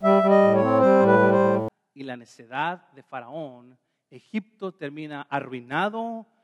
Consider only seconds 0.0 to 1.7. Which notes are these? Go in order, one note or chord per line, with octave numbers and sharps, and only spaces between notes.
G3 E5
G3
D#5
A2
C#5
C4
G3 C5
A2
B4
G3
C5
A2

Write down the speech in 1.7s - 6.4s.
y la necedad de Faraón, Egipto termina arruinado